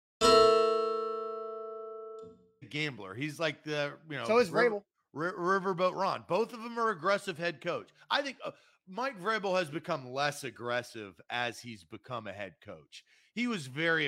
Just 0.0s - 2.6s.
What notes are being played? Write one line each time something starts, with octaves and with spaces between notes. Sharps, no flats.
A3 E4 A#4